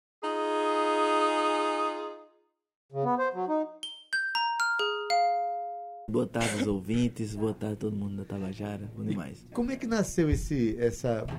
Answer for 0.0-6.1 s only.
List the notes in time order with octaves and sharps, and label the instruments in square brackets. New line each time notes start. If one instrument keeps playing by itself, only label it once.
[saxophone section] D#4 F4 G#4
[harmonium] C#3
B3
C5
F#3
D#4
[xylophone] G7
G6
A#5
F6
G#4
F5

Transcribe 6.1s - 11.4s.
Boa tarde aos ouvintes. Boa tarde a todo mundo da Tabajara. Bom demais. Como é que nasceu esse, essa...